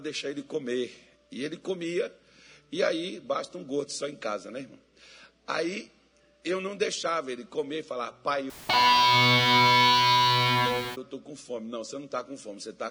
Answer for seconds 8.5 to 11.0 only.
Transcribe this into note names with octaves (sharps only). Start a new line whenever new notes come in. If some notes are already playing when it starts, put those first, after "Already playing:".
F#4 B4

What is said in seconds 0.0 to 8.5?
deixar ele comer. E ele comia, e aí basta um gordo só em casa, né, irmão? Aí eu não deixava ele comer e falar, pai,